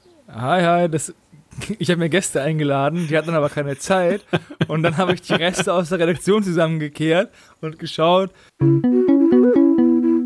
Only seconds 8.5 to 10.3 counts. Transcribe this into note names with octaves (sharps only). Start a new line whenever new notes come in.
C#3 E4
B3
F#4
C#4 E4
E4
B3 F#4
B4
C#4 E4
B3
E4